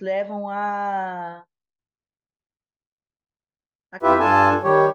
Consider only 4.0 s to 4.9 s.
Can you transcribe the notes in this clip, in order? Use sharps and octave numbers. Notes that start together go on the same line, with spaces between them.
F2 E4 F4 G4 B4 E5
G2 D4 F4 A4 G#5 A5
D#3 G3 G4 C#5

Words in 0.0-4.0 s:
levam a a